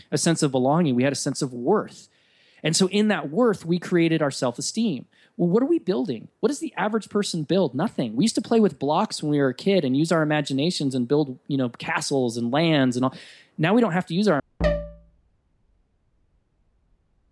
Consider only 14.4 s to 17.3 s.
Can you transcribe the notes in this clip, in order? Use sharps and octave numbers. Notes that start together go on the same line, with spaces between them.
A1 D5